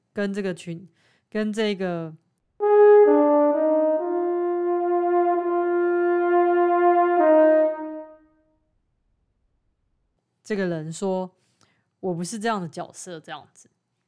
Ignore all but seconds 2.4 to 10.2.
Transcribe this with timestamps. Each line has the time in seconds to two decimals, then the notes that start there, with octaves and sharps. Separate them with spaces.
2.61 G#4
3.06 D4
3.53 D#4
3.99 F4
5.36 F4
7.19 D#4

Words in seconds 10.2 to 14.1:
这个人说，我不是这样的角色，这样子，